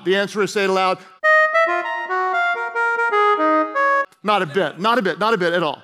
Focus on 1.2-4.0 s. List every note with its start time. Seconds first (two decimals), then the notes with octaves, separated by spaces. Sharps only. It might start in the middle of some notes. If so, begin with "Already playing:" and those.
1.24 D#5
1.54 E5
1.68 F4
1.85 A#5
2.09 F#4
2.33 F5
2.56 A#4
2.75 A#4
2.98 A#4
3.12 G#4
3.38 D#4
3.75 C#5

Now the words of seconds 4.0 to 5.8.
not a bit, not a bit, not a bit at all.